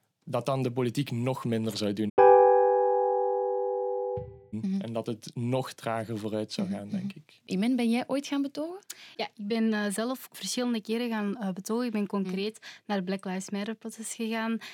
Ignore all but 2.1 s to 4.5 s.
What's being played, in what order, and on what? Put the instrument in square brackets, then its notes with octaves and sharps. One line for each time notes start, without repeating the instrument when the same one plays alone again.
[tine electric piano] G4 B4 G5 G#5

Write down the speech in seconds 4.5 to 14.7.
Mhm. En dat het nog trager vooruit zou gaan, denk ik. Imen, ben jij ooit gaan betogen? Ja, ik ben uh, zelf verschillende keren gaan uh, betogen. Ik ben concreet mhm. naar het Black Lives Matter protest gegaan,